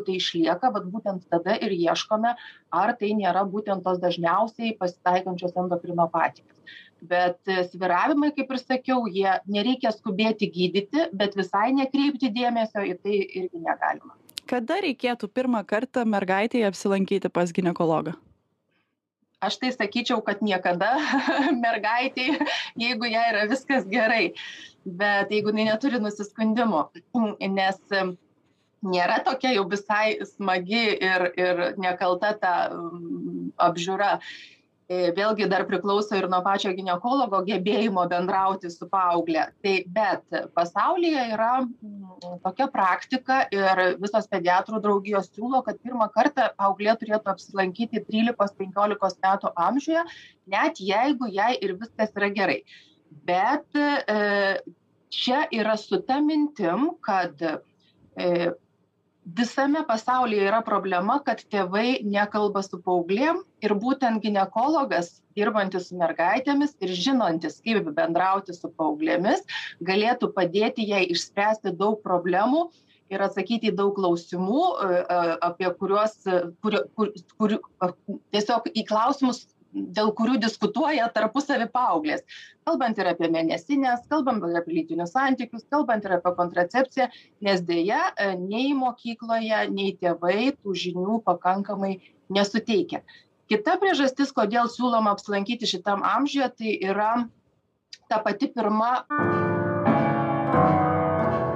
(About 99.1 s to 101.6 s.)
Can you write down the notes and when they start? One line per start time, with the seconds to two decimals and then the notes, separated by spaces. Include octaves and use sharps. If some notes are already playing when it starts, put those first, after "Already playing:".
Already playing: D4
99.18 A1 G2 D3 F3
99.85 D2 C#3 E3
100.47 C4
100.52 G1 F#2 D#3 B3
101.19 F1 E2 B2 A3